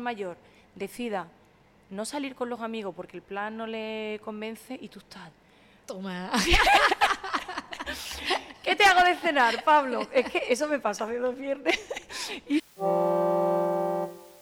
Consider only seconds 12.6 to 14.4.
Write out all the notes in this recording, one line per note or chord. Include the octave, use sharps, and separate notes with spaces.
F3 G3 G4